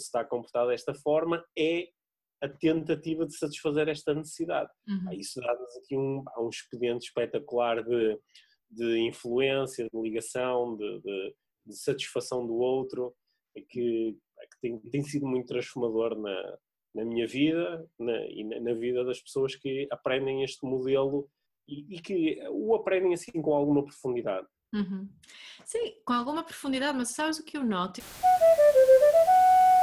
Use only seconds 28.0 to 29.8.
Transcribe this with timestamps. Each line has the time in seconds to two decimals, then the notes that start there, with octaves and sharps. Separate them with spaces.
28.23 F#5
28.41 E5
28.58 D5
28.74 C5
28.88 C5
29.01 D5
29.13 E5
29.27 F#5